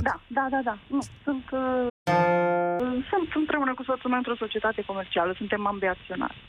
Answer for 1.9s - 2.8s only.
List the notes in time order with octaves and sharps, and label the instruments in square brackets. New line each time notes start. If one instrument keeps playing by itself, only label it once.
[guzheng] F3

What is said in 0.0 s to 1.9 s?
Da, da, da, da. Nu, sunt, uh,